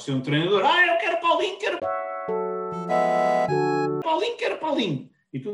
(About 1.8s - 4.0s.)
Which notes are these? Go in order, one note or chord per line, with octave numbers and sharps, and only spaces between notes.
C#5 E5 F#5
F#3 A4
F3 A4
G#3 B3 E5
D3 F#4 A4 G#5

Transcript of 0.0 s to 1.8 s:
ser um treinador, ah, eu quero Paulinho, quero